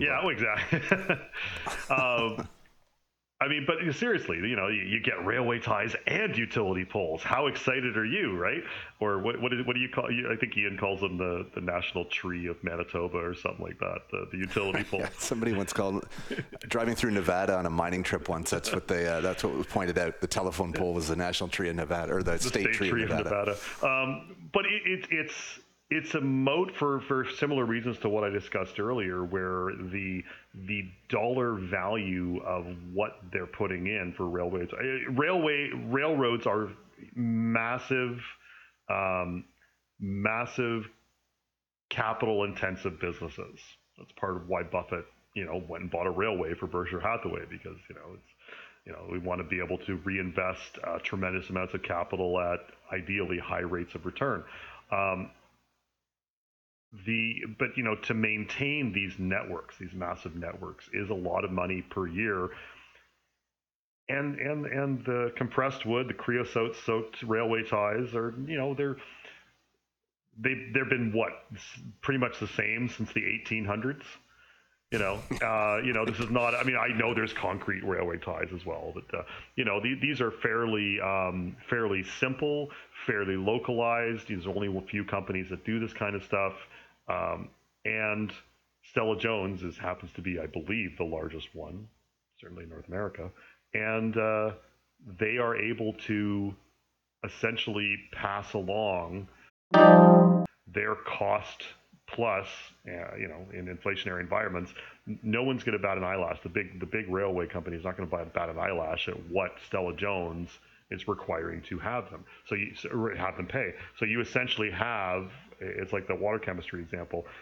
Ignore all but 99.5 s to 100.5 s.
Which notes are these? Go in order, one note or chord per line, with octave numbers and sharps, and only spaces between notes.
F3 G3 D#4 G4 D5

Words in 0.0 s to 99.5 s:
Yeah, oh, exactly. um, I mean, but seriously, you know, you, you, get railway ties and utility poles. How excited are you, right? Or what? What, is, what do you call? I think Iain calls them the, the national tree of Manitoba or something like that. The, the utility pole. Somebody once called driving through Nevada on a mining trip once. That's what they. Uh, that's what was pointed out. The telephone pole was the national tree of Nevada or the, the state, state, tree, tree of Nevada. Of Nevada. Um, but it, it, it's it's a moat for, for similar reasons to what I discussed earlier, where the the dollar value of what they're putting in for railways, uh, railway railroads are massive, um, massive capital intensive businesses. That's part of why Buffett, you know, went and bought a railway for Berkshire Hathaway because you know it's you know, we want to be able to reinvest uh, tremendous amounts of capital at ideally high rates of return. Um, the but you know to maintain these networks these massive networks is a lot of money per year and and and the compressed wood the creosote soaked railway ties are you know they're they they've been what pretty much the same since the 1800s You know, uh, you know, this is not. I mean, I know there's concrete railway ties as well, but uh, you know, the, these are fairly um, fairly simple, fairly localized. There's only a few companies that do this kind of stuff, um, and Stella Jones is happens to be, I believe, the largest one, certainly in North America, and uh, they are able to essentially pass along